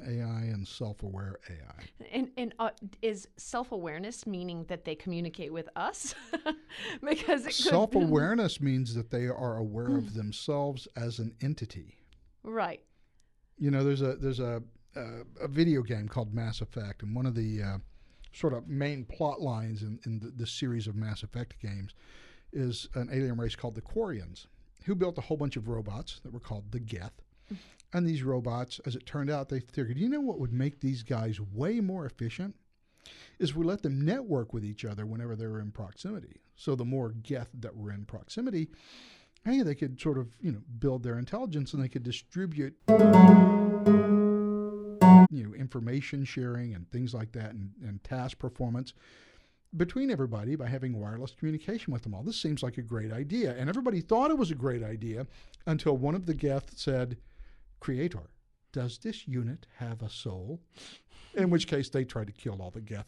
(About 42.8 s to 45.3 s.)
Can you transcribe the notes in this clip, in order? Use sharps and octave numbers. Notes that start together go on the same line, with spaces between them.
A3
G#3
F#3
G#3
G#3
F#3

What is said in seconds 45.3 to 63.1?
you know, information sharing and things like that and, and task performance between everybody by having wireless communication with them all. This seems like a great idea. And everybody thought it was a great idea until one of the Geth said, Creator, does this unit have a soul? In which case they tried to kill all the Geth